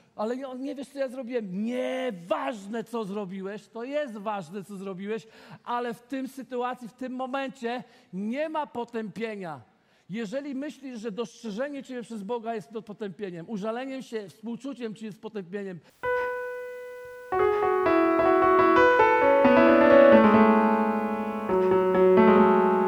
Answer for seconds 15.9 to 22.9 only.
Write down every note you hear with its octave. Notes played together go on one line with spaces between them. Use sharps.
B4
F#4
G#4
F#4
E4
E4
F#4
F#4
E4
B4
A4
C#4
B3
E4
D4
D4
C#4
A3
G#3
A3
F#3
F#3
F#3
A3
G#3
A3